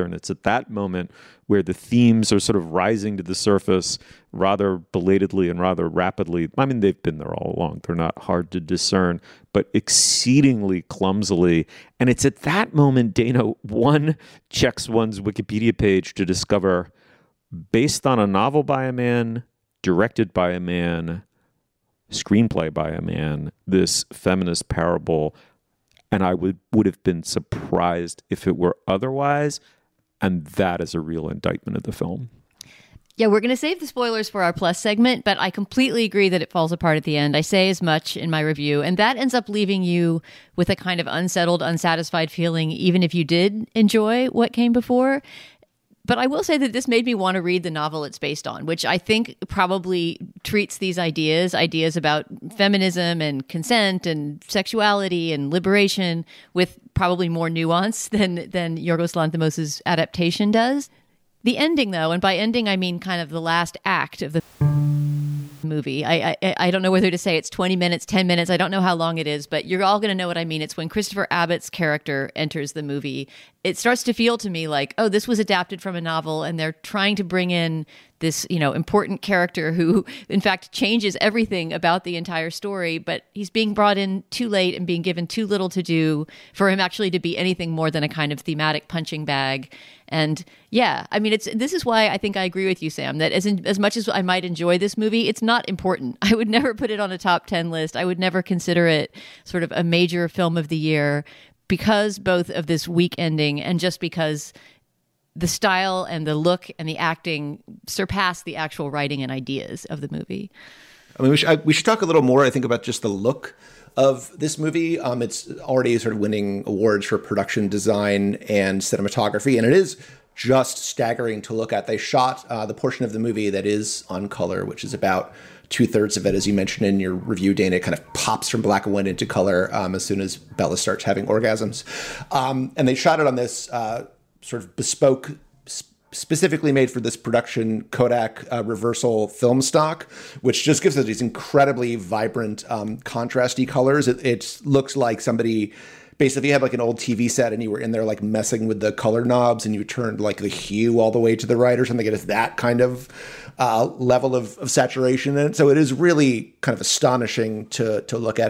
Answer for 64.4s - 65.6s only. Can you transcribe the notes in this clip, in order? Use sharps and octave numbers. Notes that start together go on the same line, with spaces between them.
D3